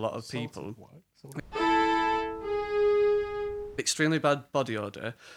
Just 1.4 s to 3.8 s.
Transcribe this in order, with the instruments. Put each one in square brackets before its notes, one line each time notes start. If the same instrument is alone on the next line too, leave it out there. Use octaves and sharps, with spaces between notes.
[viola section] E4 A4
G#4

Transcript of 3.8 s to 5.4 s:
Extremely bad body odor